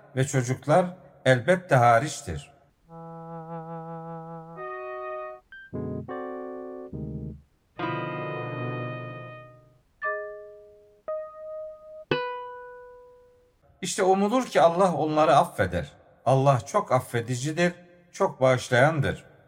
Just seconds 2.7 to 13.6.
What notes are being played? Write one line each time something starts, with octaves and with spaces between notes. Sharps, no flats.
E3
F#4 D#5
G6
F#2 B2 D3 G#3 B3
C4 F#4 A4 C5 D5
D2 C3 D#3 G#3
B2 D3 D#3 F3 E4 D#5
G#4 D#5 D6 A6
D#5
B4